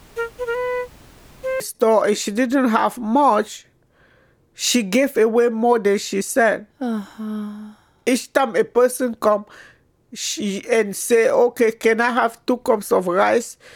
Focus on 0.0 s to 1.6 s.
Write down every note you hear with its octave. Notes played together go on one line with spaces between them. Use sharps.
A#4
B4
A#4
B4
C5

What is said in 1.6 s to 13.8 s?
store and she didn't have much, she gave away more than she said. Uh-huh. Each time a person come, she and say, "Okay, can I have two cups of rice?"